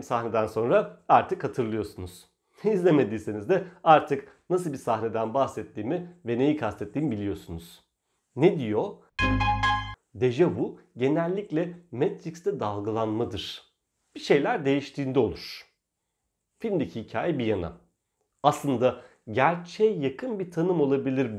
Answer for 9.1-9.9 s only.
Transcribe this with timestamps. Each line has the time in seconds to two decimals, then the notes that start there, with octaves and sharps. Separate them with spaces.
9.19 G#1 G#2 G3 C4 G#5 C6
9.40 G#5 C6
9.63 G#5 C6